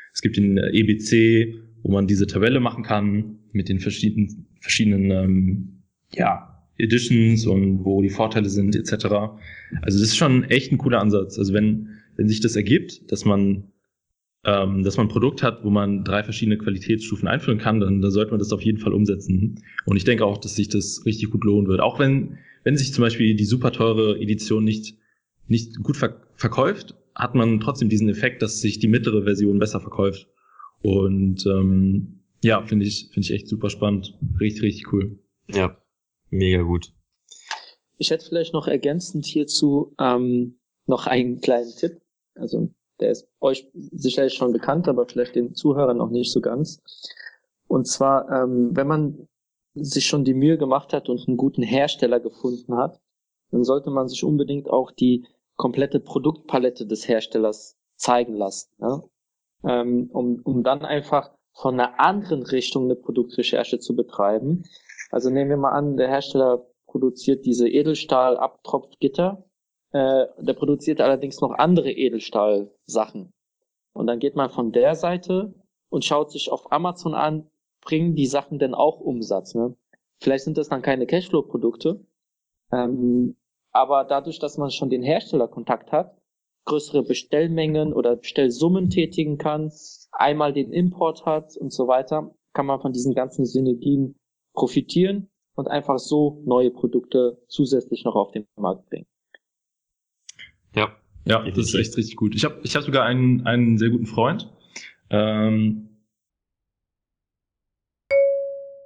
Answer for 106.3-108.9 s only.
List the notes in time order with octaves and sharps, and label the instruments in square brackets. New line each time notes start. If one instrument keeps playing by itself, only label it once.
[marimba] C#5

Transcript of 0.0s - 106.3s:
Es gibt den äh, EBC, wo man diese Tabelle machen kann mit den verschiedenen, verschiedenen ähm, ja, Editions und wo die Vorteile sind etc. Also das ist schon echt ein cooler Ansatz. Also wenn, wenn sich das ergibt, dass man ähm, dass man ein Produkt hat, wo man drei verschiedene Qualitätsstufen einführen kann, dann, dann sollte man das auf jeden Fall umsetzen. Und ich denke auch, dass sich das richtig gut lohnen wird. Auch wenn, wenn sich zum Beispiel die super teure Edition nicht, nicht gut ver verkauft, hat man trotzdem diesen Effekt, dass sich die mittlere Version besser verkauft. Und ähm, ja, finde ich, finde ich echt super spannend. Richtig, richtig cool. Ja, mega gut. Ich hätte vielleicht noch ergänzend hierzu ähm, noch einen kleinen Tipp. Also der ist euch sicherlich schon bekannt, aber vielleicht den Zuhörern noch nicht so ganz. Und zwar, ähm, wenn man sich schon die Mühe gemacht hat und einen guten Hersteller gefunden hat, dann sollte man sich unbedingt auch die komplette Produktpalette des Herstellers zeigen lassen, ja? ähm, um, um dann einfach von einer anderen Richtung eine Produktrecherche zu betreiben. Also nehmen wir mal an, der Hersteller produziert diese Edelstahl-Abtropfgitter, äh, der produziert allerdings noch andere Edelstahl-Sachen. Und dann geht man von der Seite und schaut sich auf Amazon an, bringen die Sachen denn auch Umsatz. Ne? Vielleicht sind das dann keine Cashflow-Produkte, ähm, aber dadurch, dass man schon den Herstellerkontakt hat, größere Bestellmengen oder Bestellsummen tätigen kann, einmal den Import hat und so weiter, kann man von diesen ganzen Synergien profitieren und einfach so neue Produkte zusätzlich noch auf den Markt bringen. Ja, ja, das ist echt richtig gut. Ich habe ich hab sogar einen, einen sehr guten Freund, ähm,